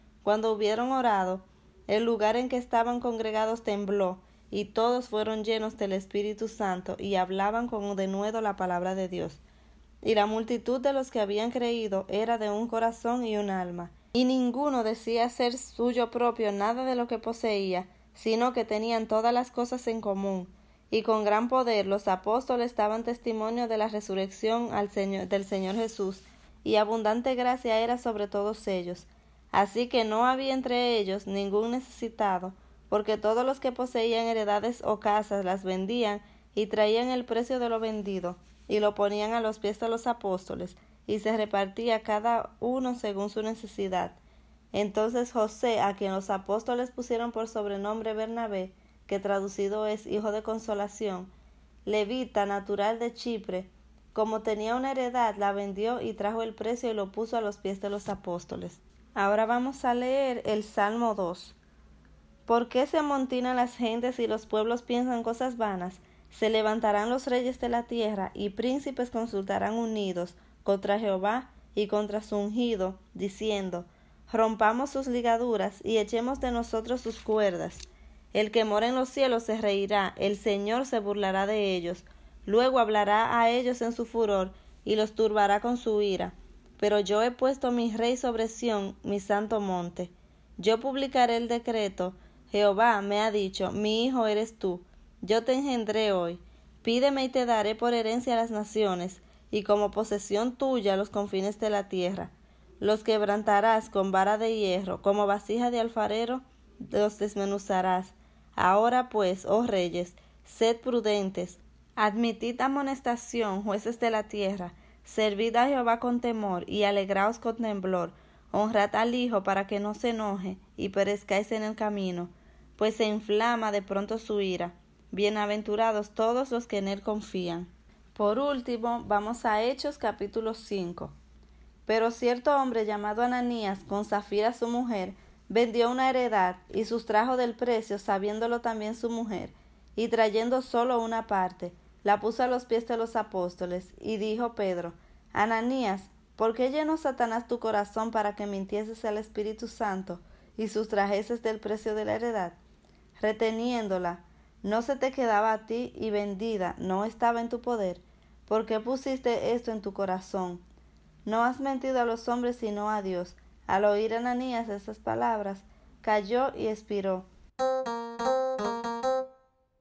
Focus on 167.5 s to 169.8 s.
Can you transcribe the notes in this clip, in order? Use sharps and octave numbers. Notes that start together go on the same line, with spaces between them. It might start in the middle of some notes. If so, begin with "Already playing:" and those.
C4
A#3
A#3
C4
G#3
A#3
A#3
C4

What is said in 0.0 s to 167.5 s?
Cuando hubieron orado, el lugar en que estaban congregados tembló, y todos fueron llenos del Espíritu Santo y hablaban con denuedo la palabra de Dios. Y la multitud de los que habían creído era de un corazón y un alma y ninguno decía ser suyo propio nada de lo que poseía, sino que tenían todas las cosas en común, y con gran poder los apóstoles daban testimonio de la resurrección al Señor, del Señor Jesús, y abundante gracia era sobre todos ellos. Así que no había entre ellos ningún necesitado, porque todos los que poseían heredades o casas las vendían y traían el precio de lo vendido, y lo ponían a los pies de los apóstoles, y se repartía cada uno según su necesidad. Entonces José, a quien los apóstoles pusieron por sobrenombre Bernabé, que traducido es hijo de consolación, levita natural de Chipre, como tenía una heredad, la vendió y trajo el precio y lo puso a los pies de los apóstoles. Ahora vamos a leer el Salmo 2. ¿Por qué se amontinan las gentes y los pueblos piensan cosas vanas? Se levantarán los reyes de la tierra y príncipes consultarán unidos contra Jehová y contra su ungido, diciendo, rompamos sus ligaduras y echemos de nosotros sus cuerdas. El que mora en los cielos se reirá, el Señor se burlará de ellos, luego hablará a ellos en su furor y los turbará con su ira. Pero yo he puesto mi rey sobre Sión, mi santo monte. Yo publicaré el decreto. Jehová me ha dicho, mi hijo eres tú. Yo te engendré hoy. Pídeme y te daré por herencia las naciones, y como posesión tuya los confines de la tierra. Los quebrantarás con vara de hierro, como vasija de alfarero los desmenuzarás. Ahora pues, oh reyes, sed prudentes, admitid amonestación, jueces de la tierra, servid a Jehová con temor y alegraos con temblor, honrad al Hijo para que no se enoje y perezcáis en el camino, pues se inflama de pronto su ira. Bienaventurados todos los que en él confían. Por último, vamos a Hechos capítulo 5. Pero cierto hombre llamado Ananías, con Zafira su mujer, vendió una heredad y sustrajo del precio, sabiéndolo también su mujer, y trayendo solo una parte, la puso a los pies de los apóstoles, y dijo Pedro, Ananías, ¿Por qué llenó Satanás tu corazón para que mintieses al Espíritu Santo y sustrajeses del precio de la heredad? Reteniéndola, no se te quedaba a ti y vendida no estaba en tu poder. ¿Por qué pusiste esto en tu corazón? No has mentido a los hombres sino a Dios. Al oír Ananías estas palabras, cayó y expiró.